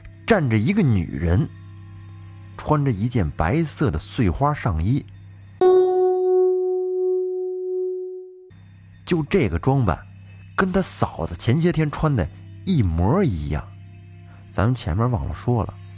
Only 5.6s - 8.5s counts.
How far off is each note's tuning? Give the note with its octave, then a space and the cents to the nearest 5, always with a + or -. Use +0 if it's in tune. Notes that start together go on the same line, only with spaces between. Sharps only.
F#4 -5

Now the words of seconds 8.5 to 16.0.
就这个装扮，跟他嫂子前些天穿的一模一样。咱们前面忘了说了，